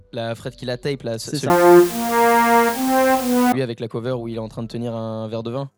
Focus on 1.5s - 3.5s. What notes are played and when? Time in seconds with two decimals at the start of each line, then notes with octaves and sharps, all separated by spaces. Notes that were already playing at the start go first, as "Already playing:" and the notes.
Already playing: F3
1.91 A#3
2.76 C4
3.20 B3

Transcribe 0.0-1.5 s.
La Fred Killa tape, là, celui ça.